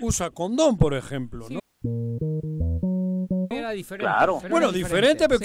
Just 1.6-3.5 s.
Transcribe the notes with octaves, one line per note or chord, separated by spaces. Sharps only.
A#2
D#3
D#3
E2
F#3
F#3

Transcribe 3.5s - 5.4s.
era diferente. Claro. pero Bueno, era diferente, pero sí.